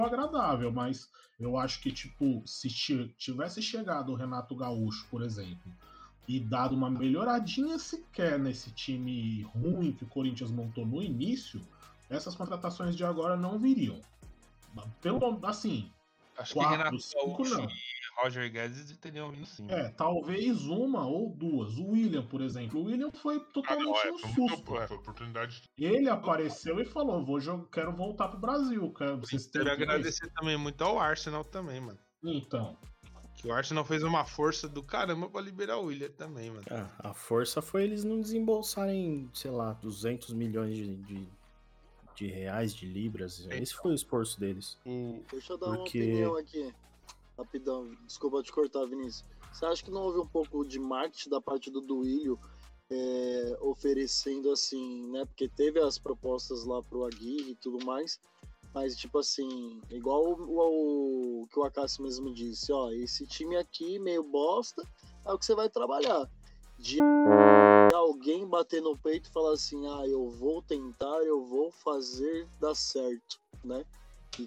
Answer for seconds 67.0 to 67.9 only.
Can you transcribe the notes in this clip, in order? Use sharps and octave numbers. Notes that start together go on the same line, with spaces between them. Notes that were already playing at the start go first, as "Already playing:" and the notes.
Already playing: D4
G#2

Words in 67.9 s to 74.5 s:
alguém bater no peito e falar assim, ah, eu vou tentar, eu vou fazer dar certo, né? E